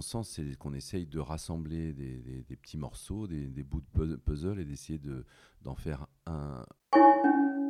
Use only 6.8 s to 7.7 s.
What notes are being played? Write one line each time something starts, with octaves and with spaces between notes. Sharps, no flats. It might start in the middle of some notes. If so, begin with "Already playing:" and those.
E4 C#5 G#5 C#6
C#4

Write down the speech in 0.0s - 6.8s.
sens, c'est qu'on essaye de rassembler des, petits morceaux, des, bouts de pu- puzzle, et d'essayer de- d'en faire un,